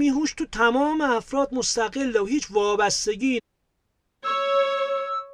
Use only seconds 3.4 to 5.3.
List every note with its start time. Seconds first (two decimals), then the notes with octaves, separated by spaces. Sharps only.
4.24 C#5 E6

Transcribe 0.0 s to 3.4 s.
این هوش تو تمام افراد مستقل و هیچ وابستگی